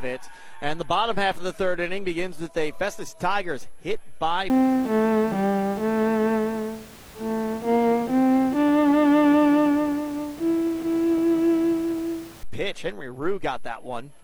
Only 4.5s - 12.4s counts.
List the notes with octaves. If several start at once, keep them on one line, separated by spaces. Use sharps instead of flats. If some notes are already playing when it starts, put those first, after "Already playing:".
Already playing: C4
A3
G3
A3
A3
A#3
C4
D4
E4
E4